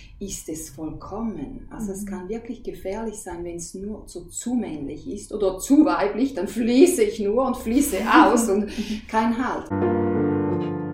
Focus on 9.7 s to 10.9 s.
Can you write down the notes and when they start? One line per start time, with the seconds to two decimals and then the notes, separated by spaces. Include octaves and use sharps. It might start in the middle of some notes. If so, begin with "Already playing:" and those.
Already playing: G2 A#3 F4
9.82 A#3 F4
10.15 D3
10.49 F3